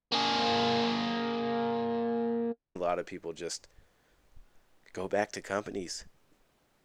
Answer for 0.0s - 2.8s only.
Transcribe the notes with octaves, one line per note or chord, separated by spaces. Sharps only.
A#3 G#4